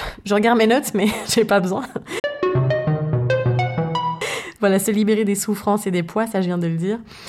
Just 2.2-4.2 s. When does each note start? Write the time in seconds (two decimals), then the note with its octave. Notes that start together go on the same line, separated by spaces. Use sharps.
2.24 D5
2.43 F#4
2.55 C3
2.70 D#5
2.87 D#3
3.13 B2
3.30 C5
3.46 B2
3.59 F#5
3.78 E3
3.95 B5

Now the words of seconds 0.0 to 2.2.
je regarde mes notes, mais j'ai pas besoin.